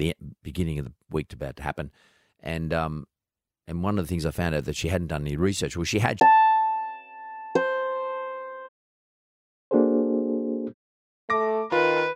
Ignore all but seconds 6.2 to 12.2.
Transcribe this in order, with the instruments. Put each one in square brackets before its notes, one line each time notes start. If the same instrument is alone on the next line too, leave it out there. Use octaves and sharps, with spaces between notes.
[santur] A5
C5
[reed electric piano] A#3 D4 F#4 G#4 A4 C5
[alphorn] A3 [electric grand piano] D6 A#6
[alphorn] D#3 [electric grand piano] F4 [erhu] B4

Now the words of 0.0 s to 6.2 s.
the beginning of the week about to happen. And um, and one of the things I found out that she hadn't done any research. Well, she had.